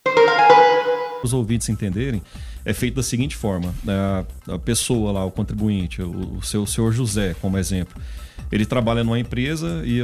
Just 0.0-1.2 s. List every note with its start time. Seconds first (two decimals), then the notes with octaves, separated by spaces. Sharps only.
0.06 C5
0.17 A#4
0.28 F5
0.39 G#5
0.50 B4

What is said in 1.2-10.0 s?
os ouvintes entenderem, é feita da seguinte forma: a, a pessoa lá, o contribuinte, o, o seu senhor José, como exemplo, ele trabalha numa empresa e